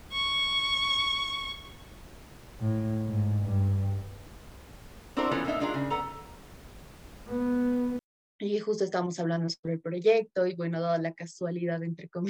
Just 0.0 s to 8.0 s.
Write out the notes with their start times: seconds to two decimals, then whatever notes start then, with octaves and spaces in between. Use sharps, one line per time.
0.13 C#6
2.60 A2
3.06 G#2
3.44 G2
5.17 C4 D4 E4 F#4 A#4 C5
5.31 E3 B3 C#4 F4 A4
5.45 A2 A#3 D4 D#4 E5
5.60 G#3 D4 F4 G#4 A#4
5.74 C#3
5.90 B3 A4 A#5
7.29 B3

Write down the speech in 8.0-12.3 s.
Y justo estábamos hablando sobre el proyecto y bueno, dada la casualidad, entre